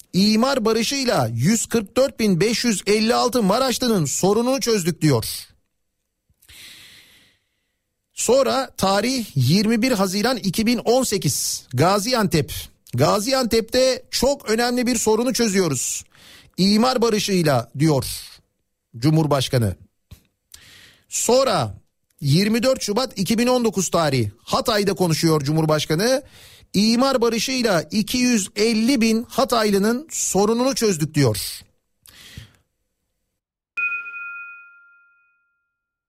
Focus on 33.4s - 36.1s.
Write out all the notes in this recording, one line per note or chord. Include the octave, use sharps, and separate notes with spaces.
F6 D#7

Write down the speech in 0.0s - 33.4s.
imar barışıyla 144.556 Maraşlı'nın sorununu çözdük diyor. Sonra tarih 21 Haziran 2018 Gaziantep. Gaziantep'te çok önemli bir sorunu çözüyoruz. İmar barışıyla diyor Cumhurbaşkanı. Sonra 24 Şubat 2019 tarihi Hatay'da konuşuyor Cumhurbaşkanı. İmar barışıyla 250 bin Hataylının sorununu çözdük diyor.